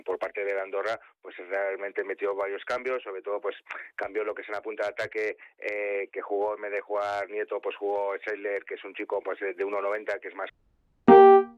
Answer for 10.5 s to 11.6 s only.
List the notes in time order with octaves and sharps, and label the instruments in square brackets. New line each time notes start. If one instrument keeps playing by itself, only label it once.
[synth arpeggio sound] A#3 [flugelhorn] G4